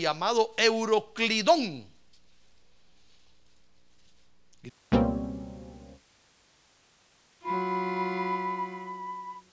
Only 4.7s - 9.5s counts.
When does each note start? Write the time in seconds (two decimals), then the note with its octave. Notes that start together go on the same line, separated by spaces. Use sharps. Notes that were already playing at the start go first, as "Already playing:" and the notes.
4.92 C#2 B2 G3 A#3 C4 C#4
7.44 F#3 F4 B5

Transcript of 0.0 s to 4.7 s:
llamado Euroclidón. Y